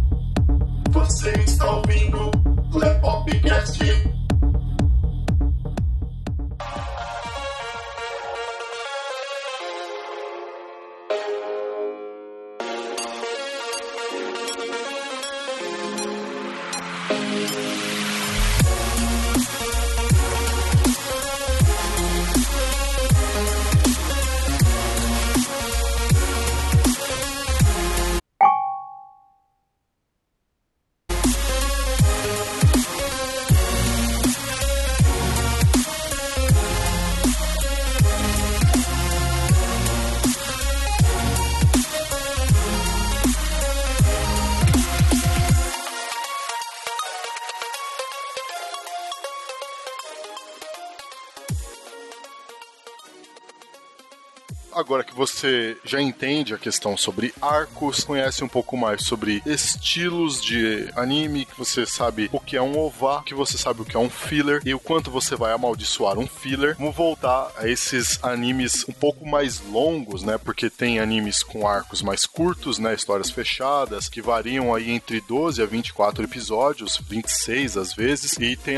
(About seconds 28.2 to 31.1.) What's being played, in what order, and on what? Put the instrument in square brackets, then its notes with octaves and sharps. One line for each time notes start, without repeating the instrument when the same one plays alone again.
[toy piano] G5 G#5 C#6